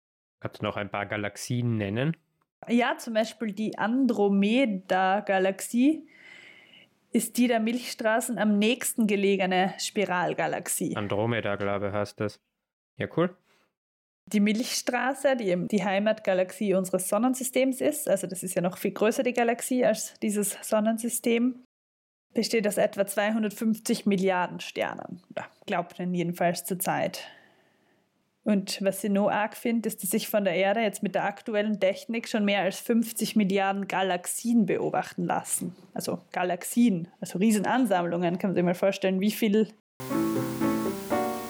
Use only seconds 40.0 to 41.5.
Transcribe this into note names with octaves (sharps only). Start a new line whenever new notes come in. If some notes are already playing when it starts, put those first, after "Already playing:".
Already playing: C3
E3 A3 C#4
C3
E3 A3 C#4
G3
A#3 D4 F#4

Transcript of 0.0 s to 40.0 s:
Kannst du noch ein paar Galaxien nennen? Ja, zum Beispiel die Andromeda-Galaxie ist die der Milchstraßen am nächsten gelegene Spiralgalaxie. Andromeda, glaube ich, heißt das. Ja, cool. Die Milchstraße, die eben die Heimatgalaxie unseres Sonnensystems ist, also das ist ja noch viel größer die Galaxie als dieses Sonnensystem, besteht aus etwa 250 Milliarden Sternen. Oder glaubt man jedenfalls zur Zeit. Und was ich noch arg finde, ist, dass sich von der Erde jetzt mit der aktuellen Technik schon mehr als 50 Milliarden Galaxien beobachten lassen. Also Galaxien, also Riesenansammlungen. Kann man sich mal vorstellen, wie viel